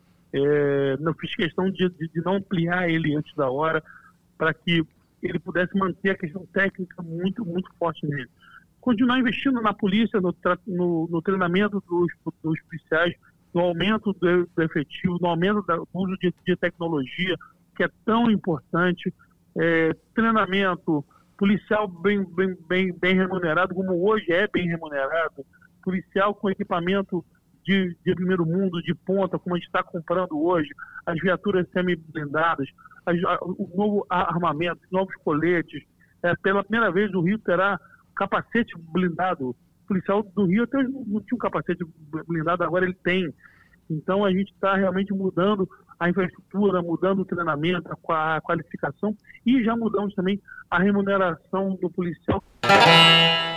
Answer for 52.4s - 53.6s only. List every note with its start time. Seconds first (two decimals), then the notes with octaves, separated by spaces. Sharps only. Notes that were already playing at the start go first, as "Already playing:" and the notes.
52.63 A#2
52.69 G3
52.75 G#2
52.80 A#3
52.86 E3